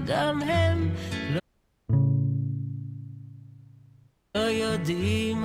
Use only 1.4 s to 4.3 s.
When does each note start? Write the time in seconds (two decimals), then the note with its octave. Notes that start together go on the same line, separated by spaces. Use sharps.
1.89 A2 C#3